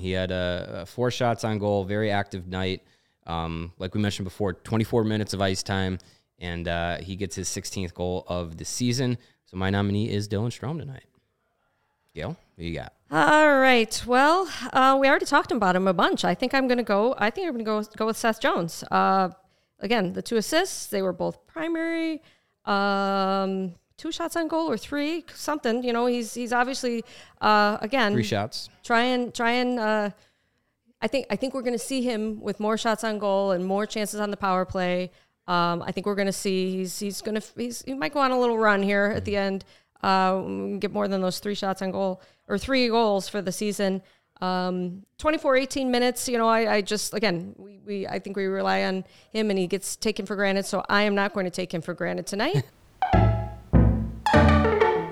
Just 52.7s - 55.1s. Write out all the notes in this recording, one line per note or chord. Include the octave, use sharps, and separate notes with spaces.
F#5
B1 A2 F#3 E5 G#5
B1 A2 E3 B3
G#5
E2 D3 A3 D5 F#5
D5 F#5
A4
G#4
F#4 A4
E3